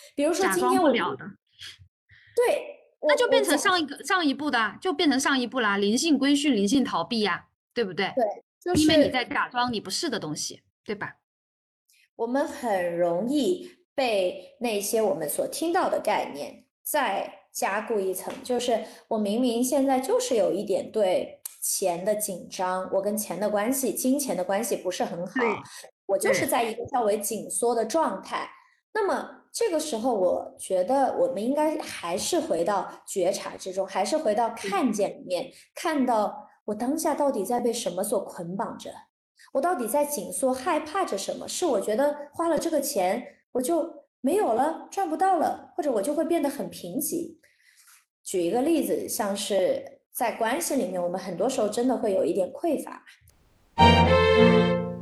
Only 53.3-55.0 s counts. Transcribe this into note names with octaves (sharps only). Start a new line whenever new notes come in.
F2 E3 A#3 G5 A#5
A4 C5
A#2 F3 A#3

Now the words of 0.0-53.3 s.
比如说今天我了的，对，那就变成上一个上一步的，就变成上一步啦，灵性规训，灵性逃避呀，对不对？对，就是因为你在假装你不是的东西，对吧？我们很容易被那些我们所听到的概念再加固一层，就是我明明现在就是有一点对钱的紧张，我跟钱的关系、金钱的关系不是很好。我就是在一个较为紧缩的状态，那么这个时候，我觉得我们应该还是回到觉察之中，还是回到看见里面，看到我当下到底在被什么所捆绑着，我到底在紧缩、害怕着什么？是我觉得花了这个钱我就没有了，赚不到了，或者我就会变得很贫瘠。举一个例子，像是。在关系里面，我们很多时候真的会有一点匮乏，